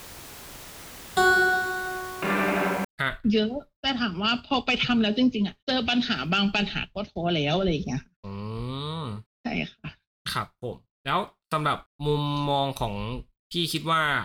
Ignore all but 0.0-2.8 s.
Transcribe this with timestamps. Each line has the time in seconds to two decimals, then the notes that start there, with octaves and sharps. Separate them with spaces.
1.17 F#4
2.24 F#2 G3